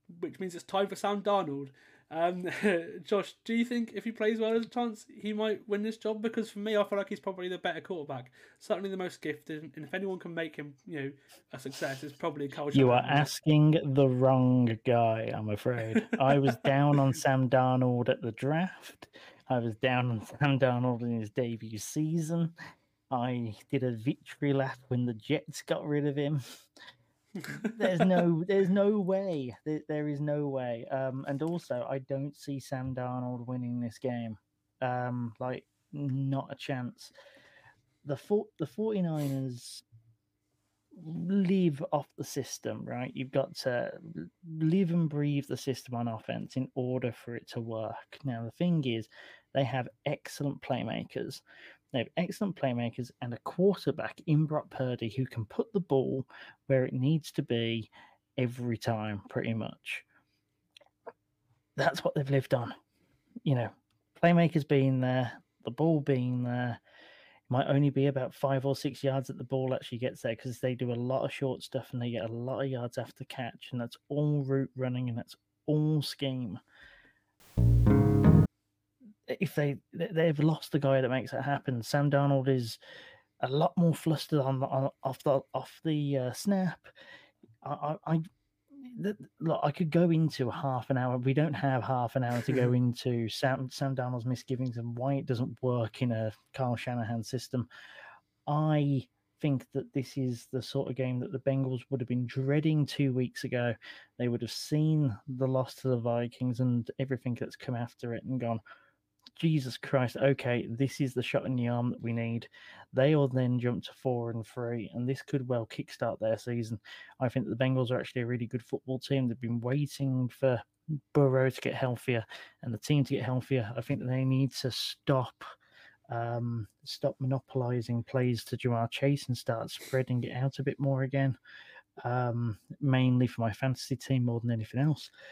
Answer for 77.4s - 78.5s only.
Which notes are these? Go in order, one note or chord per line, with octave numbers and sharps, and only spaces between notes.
A#1
G#2 C#3
D#1 F2 D#3 G#3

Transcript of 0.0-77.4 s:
which means it's time for Sam Darnold. Um, Josh, do you think if he plays well, there's a chance he might win this job? Because for me, I feel like he's probably the better quarterback, certainly the most gifted, and if anyone can make him, you know, a success, it's probably culture. You are asking the wrong guy, I'm afraid. I was down on Sam Darnold at the draft. I was down on Sam Darnold in his debut season. I did a victory lap when the Jets got rid of him. There's no there's no way. There, there is no way. Um and also i don't see sam darnold winning this game. Um like not a chance. The for, the 49ers live off the system right? You've got to live and breathe the system on offense in order for it to work. Now the thing is they have excellent playmakers they have excellent playmakers and a quarterback in Brock Purdy who can put the ball where it needs to be every time, pretty much. That's what they've lived on. You know, playmakers being there, the ball being there. It might only be about five or six yards that the ball actually gets there because they do a lot of short stuff and they get a lot of yards after catch, and that's all route running and that's all scheme